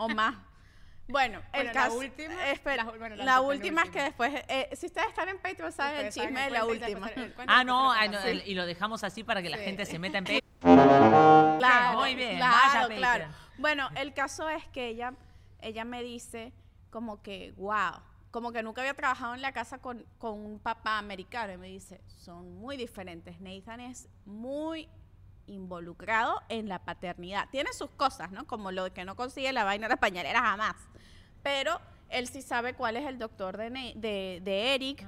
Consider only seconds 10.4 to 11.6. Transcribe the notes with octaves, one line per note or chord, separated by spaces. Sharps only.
F2
C#3
C#3
A2
D#3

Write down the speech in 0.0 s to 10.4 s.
O más. Bueno, el Bueno, la caso. última- espera, la- bueno, la, la última es que después. eh, si ustedes están en Patreon, saben el chisme de la última. Ah, y no, ah, no, el- y lo dejamos así para que la gente se meta en Patreon.